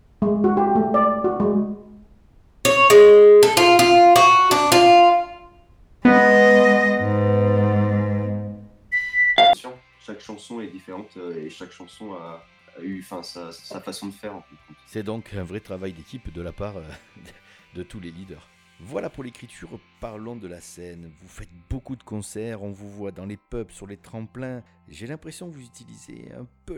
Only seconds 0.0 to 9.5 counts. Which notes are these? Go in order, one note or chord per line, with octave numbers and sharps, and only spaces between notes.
G#3
F#4
G4
A3
D5
F#4
G#3
C#5
G#3
A4
F4
F4
F#4
D4
F4
G#3 B3 D#5
G#2
B6
F5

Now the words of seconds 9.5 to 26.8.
sûr. Chaque chanson est différente euh, et chaque chanson a eu, enfin, sa, sa façon de faire. En. C'est donc un vrai travail d'équipe de la part euh, de tous les leaders. Voilà pour l'écriture, parlons de la scène. Vous faites beaucoup de concerts, on vous voit dans les pubs, sur les tremplins. J'ai l'impression que vous utilisez un peu